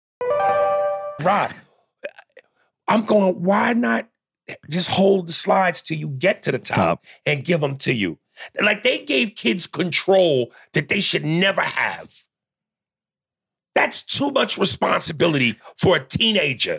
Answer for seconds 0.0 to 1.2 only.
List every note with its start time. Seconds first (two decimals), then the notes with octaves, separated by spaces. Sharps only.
0.21 B4
0.30 D5
0.40 G5
0.49 D5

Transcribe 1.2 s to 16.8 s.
rod. I'm going, why not just hold the slides till you get to the top, Top. and give them to you? Like they gave kids control that they should never have. That's too much responsibility for a teenager.